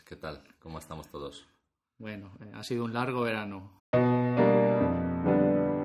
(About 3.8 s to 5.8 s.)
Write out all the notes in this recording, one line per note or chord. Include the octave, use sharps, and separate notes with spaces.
B2 D#5
G3 A#3 D4
F2
D3 G3 B3 D4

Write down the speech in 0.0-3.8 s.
¿Qué tal? ¿Cómo estamos todos? Bueno, eh, ha sido un largo verano.